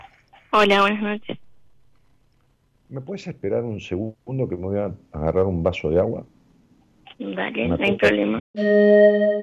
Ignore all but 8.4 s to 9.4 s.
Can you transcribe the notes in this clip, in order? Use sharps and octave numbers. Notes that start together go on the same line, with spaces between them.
G#3 D#5